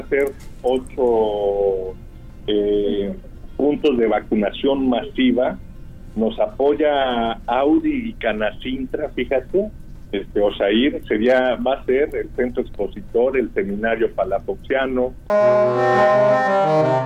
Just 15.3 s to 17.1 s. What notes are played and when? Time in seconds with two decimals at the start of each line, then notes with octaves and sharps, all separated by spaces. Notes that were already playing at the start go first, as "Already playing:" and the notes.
Already playing: G#3
15.40 B2
15.58 B2
15.75 C4
15.93 G#3
16.09 C3
16.27 C4
16.44 G3
16.61 D#3
16.78 C3